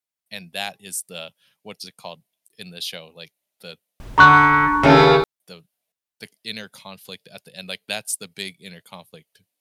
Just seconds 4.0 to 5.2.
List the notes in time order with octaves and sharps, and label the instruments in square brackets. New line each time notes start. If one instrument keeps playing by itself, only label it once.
[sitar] D3 [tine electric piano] A#5 C#6 F#6
[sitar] D#2 C#3 A3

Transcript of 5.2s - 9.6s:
the the inner conflict at the end. Like that's the big inner conflict